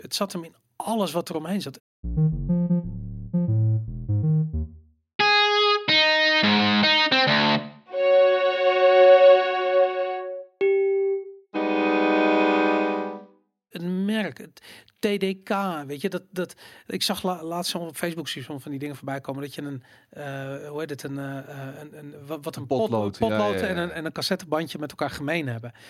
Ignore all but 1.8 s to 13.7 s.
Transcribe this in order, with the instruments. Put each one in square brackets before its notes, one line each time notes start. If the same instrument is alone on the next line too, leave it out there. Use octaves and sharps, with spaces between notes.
[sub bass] A#1
D#3
F#1
F3
F3
D1
F3
A2
E1
G#2
D#3
D#2
[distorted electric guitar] G#4
D#4
G#2
D#4
C4
D2
[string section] F#4 C#5
[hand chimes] G4
[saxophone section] G3 G#3 B3 D#4